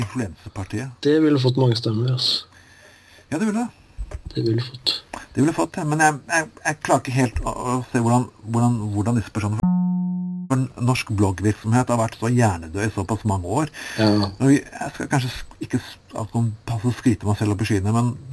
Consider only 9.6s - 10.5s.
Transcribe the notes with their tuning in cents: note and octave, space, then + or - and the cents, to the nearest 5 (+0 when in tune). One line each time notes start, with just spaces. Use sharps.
F#3 -45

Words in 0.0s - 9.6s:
Influenserpartiet? Det ville fått mange stemmer. altså. Ja, det ville det. Det ville fått. Det ville fått ja. men jeg, jeg, jeg klarer ikke helt å, å se hvordan, hvordan, hvordan disse personene